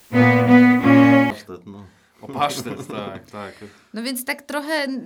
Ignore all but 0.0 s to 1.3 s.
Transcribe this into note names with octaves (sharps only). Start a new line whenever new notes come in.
A#2 B3
B3
A#2 C#4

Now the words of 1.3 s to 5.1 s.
Pasztet, no. O pasztet, tak, tak. No więc tak trochę